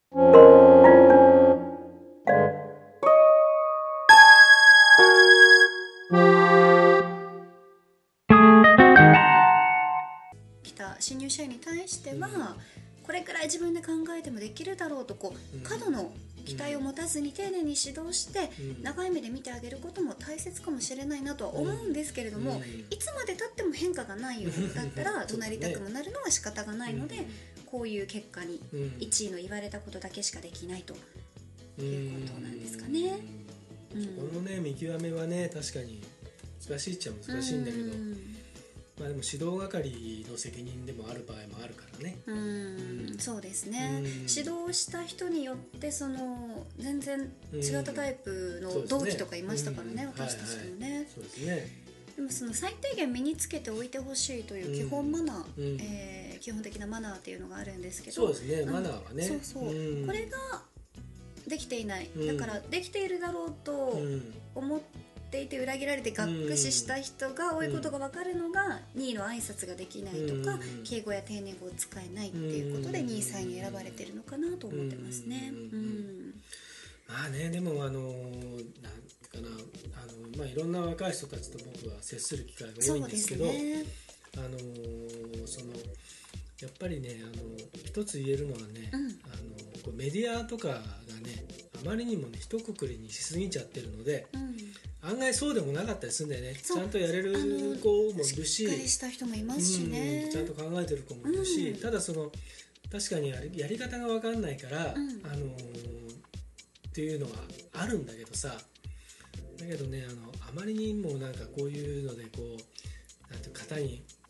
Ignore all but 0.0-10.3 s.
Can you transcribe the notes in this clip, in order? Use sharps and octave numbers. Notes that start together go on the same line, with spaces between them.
F2 F3 C#4
A#4 D#5 C6
E4 F4 D5
D4
G2 D3 G#3 D5 F5
C#5 D#5
G#5 A5 G#6
F#4 A#4
F3 G4
A3 G#4 D#6
D#5
C4 F#4
D#3 G#3 F#5 G6
F#5 A5 A#5 C6